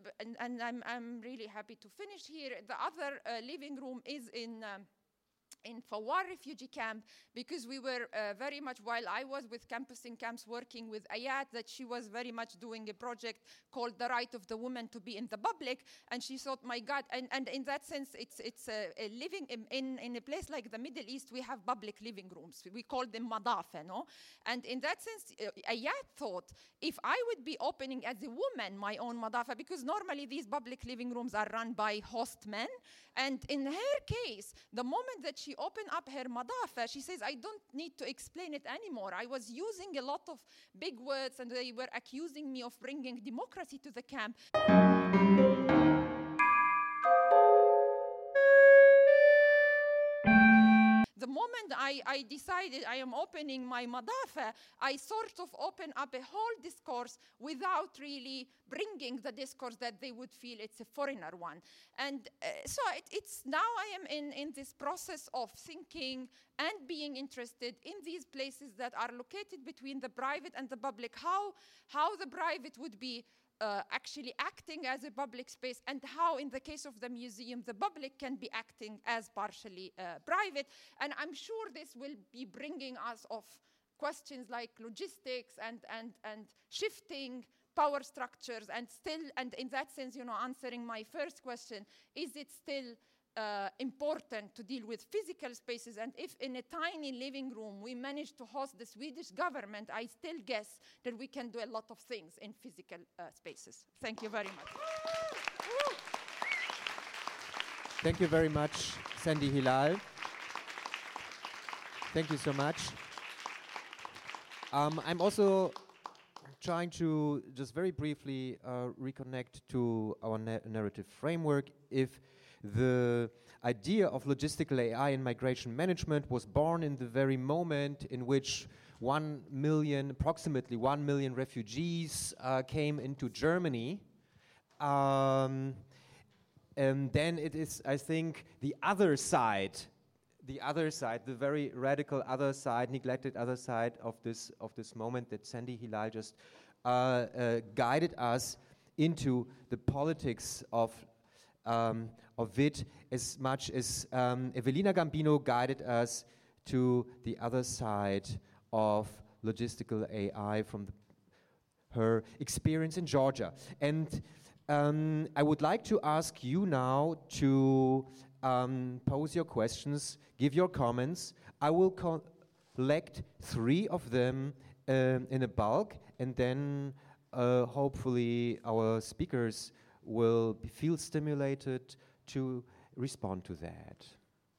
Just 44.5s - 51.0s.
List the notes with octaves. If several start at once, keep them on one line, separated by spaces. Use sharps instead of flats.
D#5
F#2
G3
C4
D#2
B5 D6 G#6 C7 D7 D#7
C5 F5 D#6 G6
G#4 B4 C#5 F5 A5
C#5
D5
A3 G5